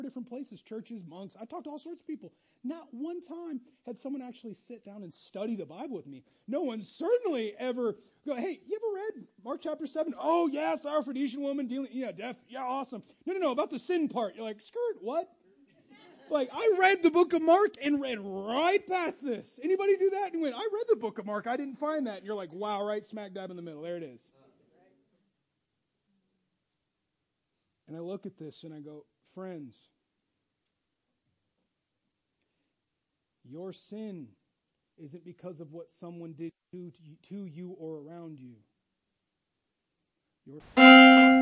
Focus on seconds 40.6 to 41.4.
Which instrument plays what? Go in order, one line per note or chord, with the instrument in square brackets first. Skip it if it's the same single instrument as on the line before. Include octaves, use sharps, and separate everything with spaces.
[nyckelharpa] C4 F5